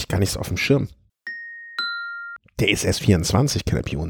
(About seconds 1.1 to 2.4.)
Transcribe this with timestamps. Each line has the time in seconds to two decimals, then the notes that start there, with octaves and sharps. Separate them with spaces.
1.27 A#6
1.79 F6